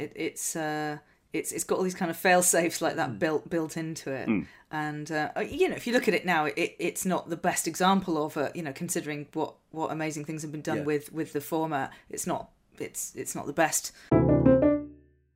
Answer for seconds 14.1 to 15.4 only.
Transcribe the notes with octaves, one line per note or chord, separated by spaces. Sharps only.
D2 C3 E3 E4
D4
C4
D4